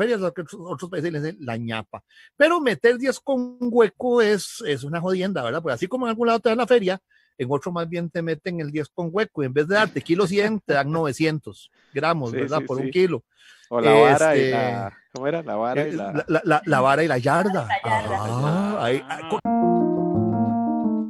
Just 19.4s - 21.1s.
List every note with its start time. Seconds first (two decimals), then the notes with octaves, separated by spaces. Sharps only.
19.45 A#3
19.62 F3
19.80 D#4
19.97 F3
20.14 A2
20.32 A#3
20.49 A#3
20.67 D#4
20.84 A3